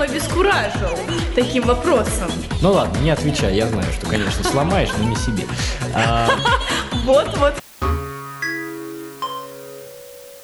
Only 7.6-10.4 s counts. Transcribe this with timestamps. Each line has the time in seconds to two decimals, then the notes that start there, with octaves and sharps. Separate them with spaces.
7.82 D#2 C#3 C#6 D#6
8.42 E4 G#6 B6
9.22 B4 C#5 C6